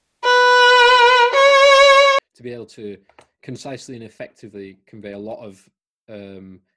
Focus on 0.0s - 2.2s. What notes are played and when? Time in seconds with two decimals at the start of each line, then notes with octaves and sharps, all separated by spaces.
0.24 B4
1.34 C#5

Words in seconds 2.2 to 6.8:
To be able to concisely and effectively convey a lot of um,